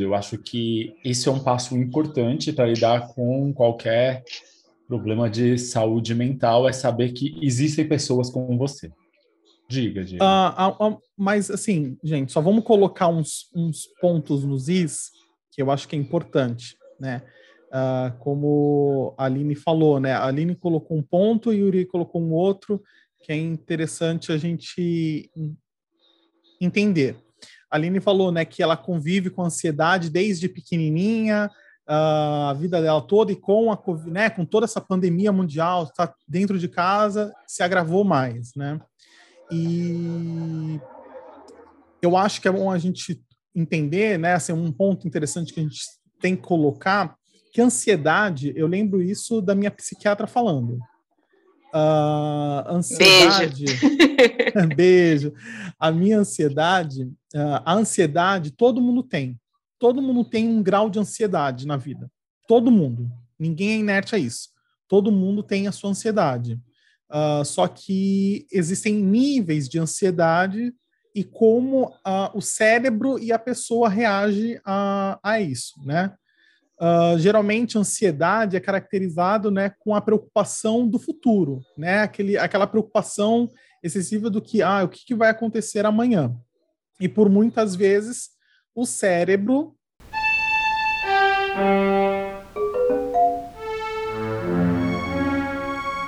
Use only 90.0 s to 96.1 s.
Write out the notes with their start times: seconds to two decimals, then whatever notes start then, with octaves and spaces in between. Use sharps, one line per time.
90.14 A5
91.05 G4
91.55 G3
92.56 G#4
92.74 B4
92.90 C#4
93.14 F5
93.53 A4
94.04 A2
94.37 F2
94.70 C#6
95.02 C#4
95.55 C#6